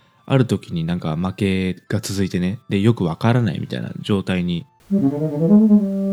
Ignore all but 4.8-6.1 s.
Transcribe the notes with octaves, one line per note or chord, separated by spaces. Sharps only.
G3
C#3
D3
D#3
D3
E3
G#3
A3
G#3
G3